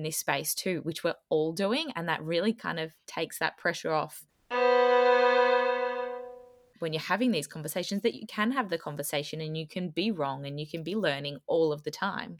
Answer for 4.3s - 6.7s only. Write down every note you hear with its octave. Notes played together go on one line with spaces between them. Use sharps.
B3 C5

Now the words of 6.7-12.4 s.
when you're having these conversations that you can have the conversation and you can be wrong and you can be learning all of the time.